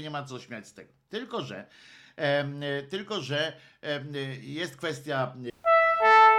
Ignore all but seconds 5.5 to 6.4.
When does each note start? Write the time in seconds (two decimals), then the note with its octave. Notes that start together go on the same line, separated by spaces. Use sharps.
5.66 E5
6.02 A4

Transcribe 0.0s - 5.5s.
nie ma co śmiać z tego. Tylko, że tylko, że jest kwestia